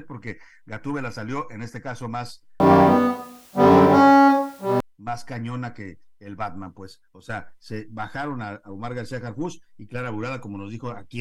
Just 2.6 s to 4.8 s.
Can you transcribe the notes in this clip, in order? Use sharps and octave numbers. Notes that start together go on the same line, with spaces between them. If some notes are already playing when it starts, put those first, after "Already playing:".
Already playing: F#2 D#3 G3
A#3
B3
F#2 D3 G3 B3
C4
C#4
B2 G3